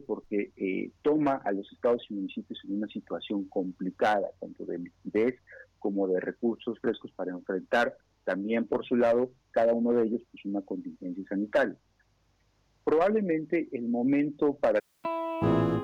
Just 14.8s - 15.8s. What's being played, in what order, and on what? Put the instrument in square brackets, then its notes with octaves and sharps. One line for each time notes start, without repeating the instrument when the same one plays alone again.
[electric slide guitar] E4
[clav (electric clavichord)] A1 A#2 [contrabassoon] E3 [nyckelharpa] C4 G#4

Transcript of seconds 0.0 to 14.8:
porque eh, toma a los estados y municipios en una situación complicada, tanto de liquidez como de recursos frescos para enfrentar también por su lado cada uno de ellos pues una contingencia sanitaria. Probablemente el momento para